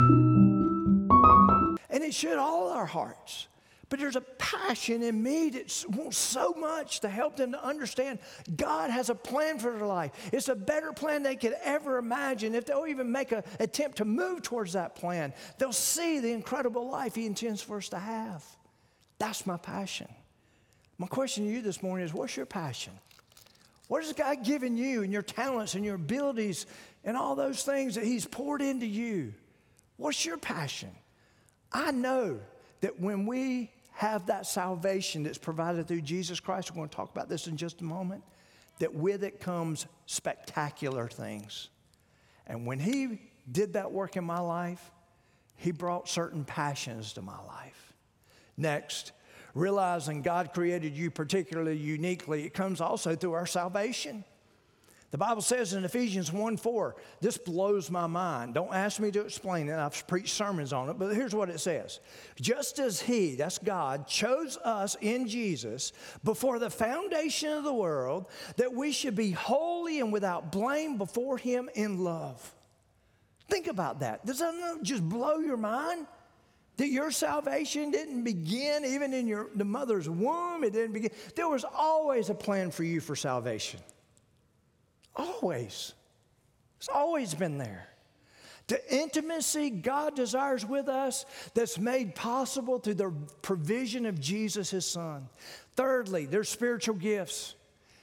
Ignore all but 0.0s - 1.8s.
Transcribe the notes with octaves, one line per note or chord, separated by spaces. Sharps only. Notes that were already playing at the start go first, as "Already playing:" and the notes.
Already playing: B2 E6
D#4
G3
E4
G3
B3 C#6
D#6
C#6
G3
E6
E4